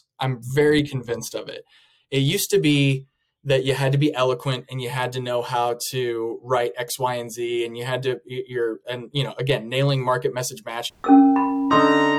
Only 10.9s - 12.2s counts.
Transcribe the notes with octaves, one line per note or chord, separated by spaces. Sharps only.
C#4 A#4 E6
B5
D3 D#4 A#5 C6 D#6 E6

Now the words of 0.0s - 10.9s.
I'm very convinced of it. It used to be that you had to be eloquent and you had to know how to write X, Y, and Z, and you had to you're and you know again nailing market message match